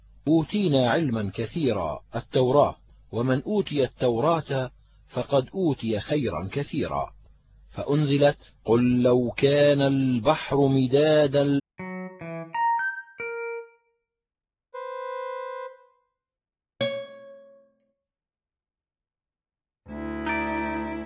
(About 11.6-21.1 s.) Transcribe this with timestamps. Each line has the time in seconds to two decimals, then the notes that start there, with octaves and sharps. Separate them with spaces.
11.79 F#3
12.21 E3
12.54 A#5
12.79 G6
13.20 A#4
14.74 B4 C5
16.81 C#5
19.88 D2 E4
20.26 D#4 D5